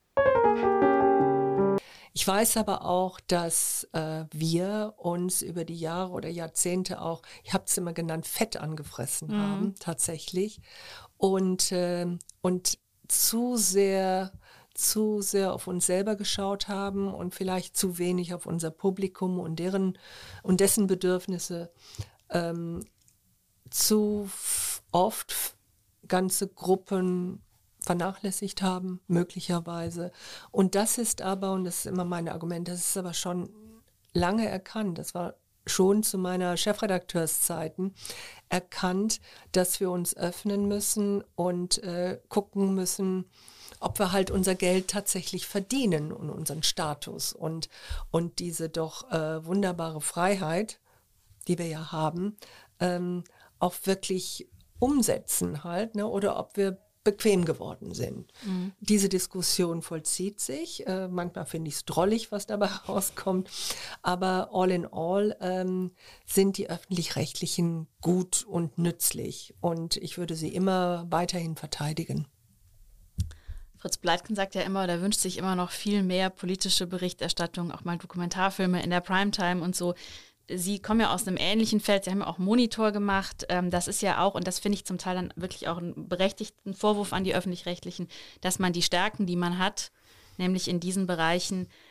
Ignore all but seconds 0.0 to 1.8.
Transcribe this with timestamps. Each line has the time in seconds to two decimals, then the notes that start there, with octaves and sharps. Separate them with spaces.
0.17 C#5
0.26 C5
0.35 A#4
0.44 A#3 G#4
0.63 G4
0.82 C#4 G4
1.01 G4
1.20 C#3
1.58 G3